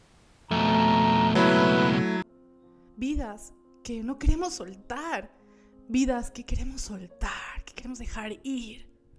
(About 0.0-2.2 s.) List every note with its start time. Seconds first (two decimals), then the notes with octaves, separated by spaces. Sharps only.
0.51 F2 B2 A3 A#5
1.35 C#2 B2 F#3 E4 B4